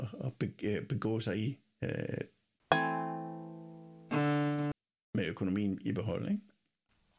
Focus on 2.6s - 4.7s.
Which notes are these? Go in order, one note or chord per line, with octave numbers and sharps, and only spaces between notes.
E3 A3 C4 G#5
D3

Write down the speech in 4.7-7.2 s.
med økonomien i behold. Ikke?